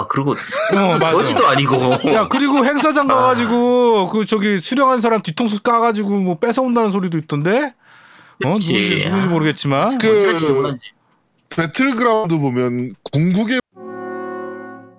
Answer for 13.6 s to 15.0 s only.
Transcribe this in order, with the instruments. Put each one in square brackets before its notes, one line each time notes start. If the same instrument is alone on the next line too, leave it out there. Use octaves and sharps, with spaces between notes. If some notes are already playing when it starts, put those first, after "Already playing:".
[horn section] A2 F#3 C4 F#4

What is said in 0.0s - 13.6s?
막 그러고 어, 맞아. 어지도 아니고 야 그리고 행사장 가가지고 그 저기 수령한 사람 뒤통수 까가지고 뭐 뺏어온다는 소리도 있던데. 어. 누군지, 누군지 모르겠지만. 그. 배틀그라운드 보면 궁극의